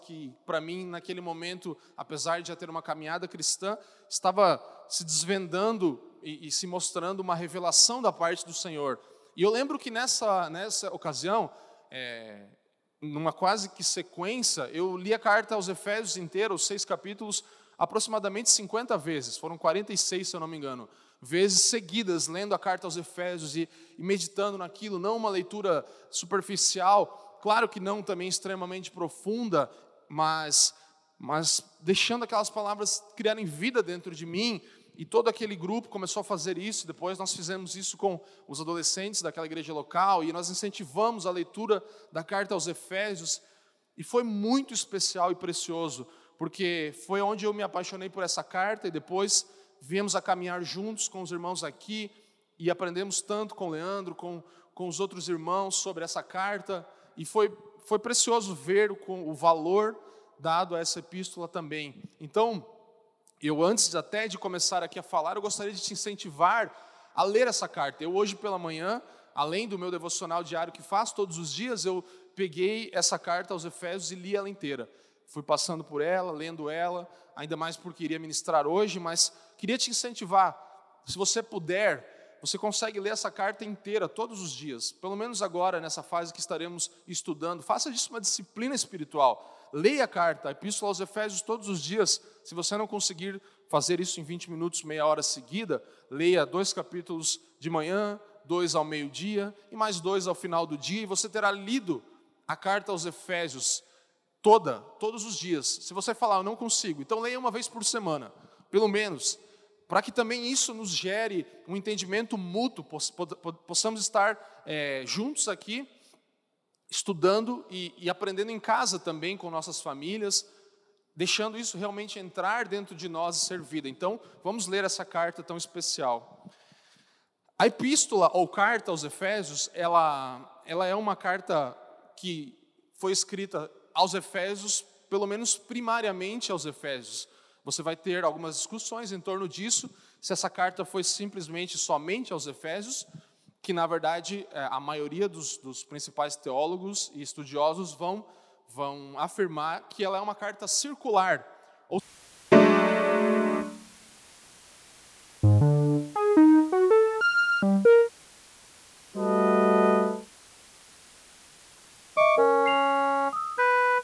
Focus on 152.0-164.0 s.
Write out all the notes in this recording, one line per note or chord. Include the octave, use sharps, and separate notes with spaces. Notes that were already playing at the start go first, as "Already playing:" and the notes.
F#3 G#3 A3 D4 D5
G#2
D3
G#4
D#4
F#4
A4
F6
G3
A#4
G3 A3 F#4 A4 B4 D#5
D#5 E5 C#6 D6
C#4 A#4
C7 F7
D#6 E6
B4 G6